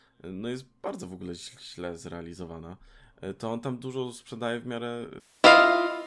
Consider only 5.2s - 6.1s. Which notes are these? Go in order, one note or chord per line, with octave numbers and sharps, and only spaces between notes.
E4 F4 D#5 F5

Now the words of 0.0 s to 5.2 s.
no jest bardzo w ogóle źle zrealizowana. To on tam dużo sprzedaje w miarę